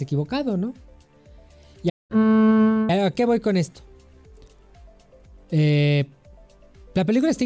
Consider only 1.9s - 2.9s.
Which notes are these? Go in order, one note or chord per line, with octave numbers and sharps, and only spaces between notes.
A3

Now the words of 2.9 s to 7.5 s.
a qué voy con esto? Eh, la película está